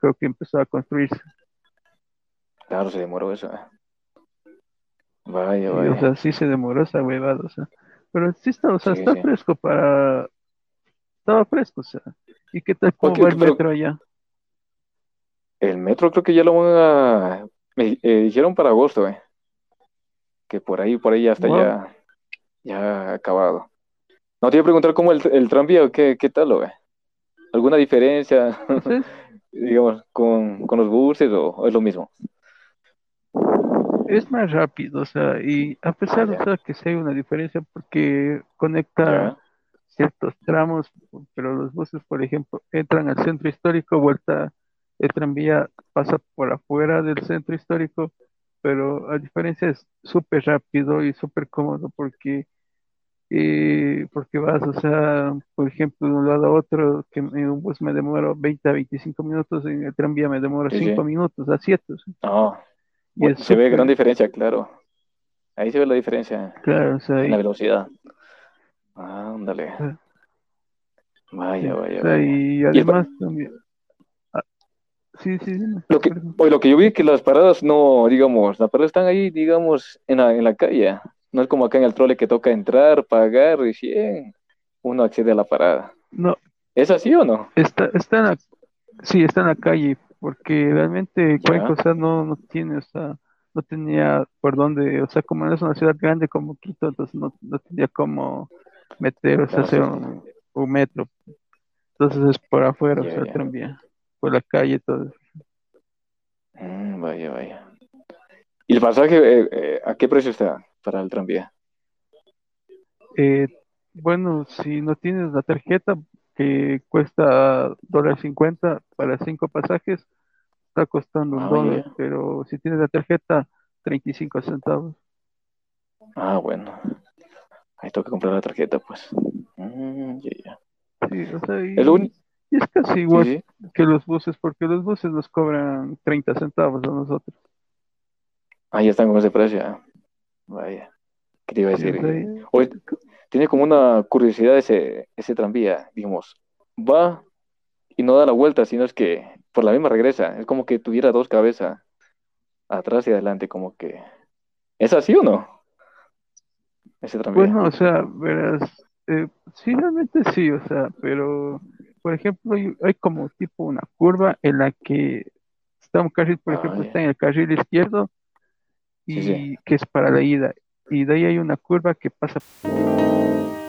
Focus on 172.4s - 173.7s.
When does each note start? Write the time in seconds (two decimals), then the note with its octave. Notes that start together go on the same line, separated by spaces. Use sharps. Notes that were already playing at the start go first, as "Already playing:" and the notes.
172.65 G2 D#3 A3 C4 D#4
172.76 D#4
172.87 G4
172.98 D#4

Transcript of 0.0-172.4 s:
creo que empezó a construirse. Claro, se demoró eso. eh. Vaya, Y, o vaya. sea, sí se demoró esa huevada, o sea. Pero sí está, o sea, Sí, está sí. fresco para, estaba fresco, o sea. ¿Y qué tal, cómo va el pero metro allá? el metro creo que ya lo van a... Me eh, dijeron para agosto, eh. que por ahí, por ahí ya está Wow, ya, ya acabado. No te iba a preguntar cómo el, el tranvía, ¿qué, qué tal ve? ¿Alguna diferencia, digamos, con, con los buses o, o es lo mismo? es más rápido, o sea, y a Ah, pesar, ya, sea, que sí hay una diferencia porque conecta ciertos tramos, pero los buses, por ejemplo, entran al centro histórico, vuelta, el tranvía pasa por afuera del centro histórico, pero a diferencia es súper rápido y súper cómodo porque, eh, porque vas, o sea, por ejemplo, de un lado a otro, que en un bus me demoro 20 a 25 minutos, en el tranvía me demoro sí, 5 sí. minutos a 7, No, y se ve gran diferencia, claro. Ahí se ve la diferencia claro, o sea, en la velocidad. Ándale, sí, vaya, o vaya, sea, vaya. y Y el, pa- además también, ah, sí, sí, dime, lo que, pues lo que yo vi es que las paradas no, digamos, las paradas están ahí, digamos, en la, en la calle. No es como acá en el trole que toca entrar, pagar, recién uno accede a la parada. No, ¿Es así o no? está, está en la, sí, está en la calle, porque realmente Cuenca, o sea, no, no tiene, o sea, no tenía por dónde, o sea, como no es una ciudad grande como Quito, entonces no, no tenía cómo meter, o sea, hacer un, un metro. Entonces es por afuera, o sea, tranvía, por la calle, todo. Mm, vaya, vaya. ¿Y el pasaje, eh, eh, a qué precio está para el tranvía? Eh, bueno, si no tienes la tarjeta que cuesta dólar cincuenta para cinco pasajes, está costando un Ah, ya, dólar, ya. pero si tienes la tarjeta, 35 centavos. Ah, bueno. Ahí toca comprar la tarjeta, pues. Mm, ya, ya. Sí, o sea, y, Es lo uni- y es casi igual sí. que los buses, porque los buses nos cobran 30 centavos a nosotros. Ahí están con ese precio. ah. Vaya. ¿Qué te iba a decir? Oye, tiene como una curiosidad ese, ese tranvía, digamos. Va y no da la vuelta, sino es que por la misma regresa. Es como que tuviera dos cabezas, atrás y adelante, como que... ¿Es así o no? Ese tranvía. Bueno, o sea, verás, eh, sí, realmente sí, o sea, pero, por ejemplo, hay, como tipo una curva en la que un carril, por Ah, ejemplo, ya. está en el carril izquierdo y sí. que es para la ida, y de ahí hay una curva que pasa